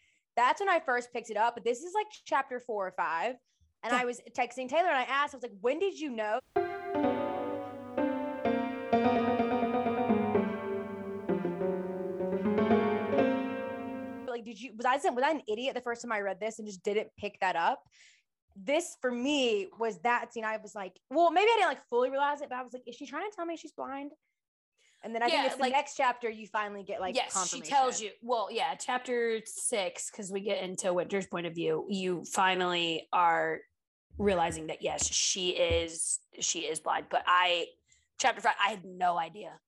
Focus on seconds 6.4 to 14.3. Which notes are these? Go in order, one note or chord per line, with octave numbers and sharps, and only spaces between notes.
F4 G4
D4
B3 C#4
C4 D4
A#3 C4
A#3
B3
A#3
B3
A#3
B3
A#3
B3
A#3
B3
G#3 A#3
G3 A3
F3 G3
F3
F#3
F#3
G3
G#3
A3
G#3 A#3
C#4
A#3 C4